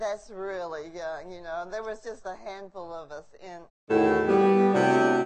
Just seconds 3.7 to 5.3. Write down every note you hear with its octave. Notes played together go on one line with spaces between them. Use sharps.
E2 A2 D#3 F#4 A4
G3 B3
A2 C3 D4 F#4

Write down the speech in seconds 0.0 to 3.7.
that's really young, you know. There was just a handful of us in